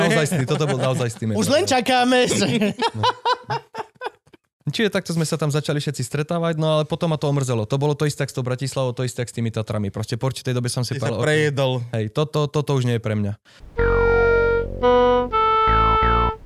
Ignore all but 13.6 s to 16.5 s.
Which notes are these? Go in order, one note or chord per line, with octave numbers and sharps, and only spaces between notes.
F#1 A#4
B3
A4
A1
A#1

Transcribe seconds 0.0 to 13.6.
naozaj toto bol naozaj Už len čakáme. že- Čiže takto sme sa tam začali všetci stretávať, no ale potom ma to omrzelo. To bolo to isté s tou Bratislavou, to isté s tými Tatrami. Proste po určitej dobe som si sa povedal, prejedol. hej, toto, toto už nie je pre mňa.